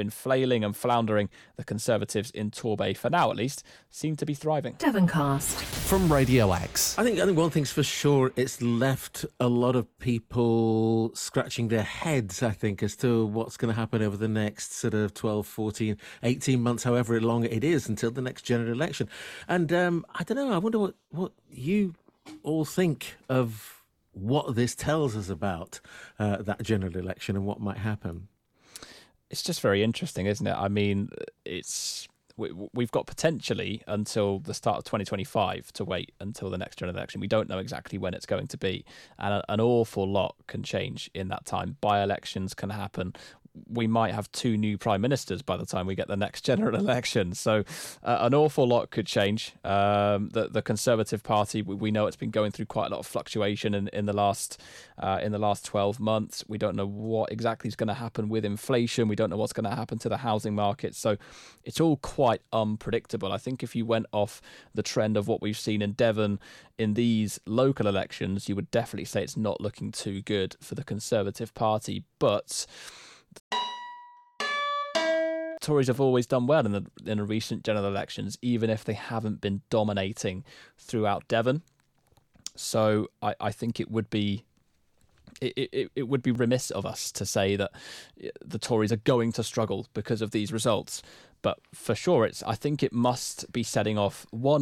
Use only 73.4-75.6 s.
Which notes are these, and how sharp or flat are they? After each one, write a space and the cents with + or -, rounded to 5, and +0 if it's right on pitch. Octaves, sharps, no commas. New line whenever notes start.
B5 -30
D5 -30
E4 -35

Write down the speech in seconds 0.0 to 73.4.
been flailing and floundering. The Conservatives in Torbay, for now at least, seem to be thriving. Devoncast from Radio X. I think I think one thing's for sure, it's left a lot of people scratching their heads. I think as to what's going to happen over the next sort of 12, 14, 18 months, however long it is until the next general election. And um, I don't know, I wonder what, what you all think of what this tells us about uh, that general election and what might happen. It's just very interesting, isn't it? I mean, it's we, have got potentially until the start of 2025 to wait until the next general election. We don't know exactly when it's going to be, and an awful lot can change in that time. By elections can happen we might have two new prime ministers by the time we get the next general election. So uh, an awful lot could change. Um, the the Conservative Party, we, we, know it's been going through quite a lot of fluctuation in, in the last uh, in the last twelve months. We don't know what exactly is going to happen with inflation. We don't know what's going to happen to the housing market. So it's all quite unpredictable. I think if you went off the trend of what we've seen in Devon in these local elections, you would definitely say it's not looking too good for the Conservative Party. But the